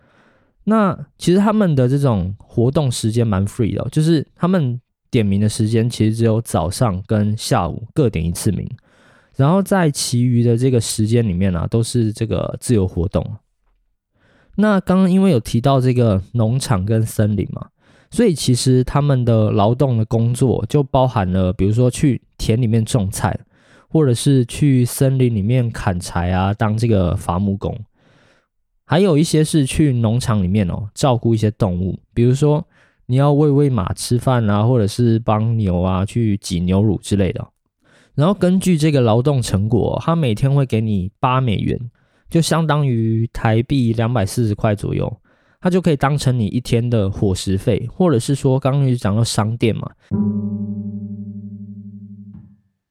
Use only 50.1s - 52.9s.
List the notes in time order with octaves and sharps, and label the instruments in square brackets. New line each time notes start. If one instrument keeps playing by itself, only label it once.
[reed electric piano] G#2 G3 G#3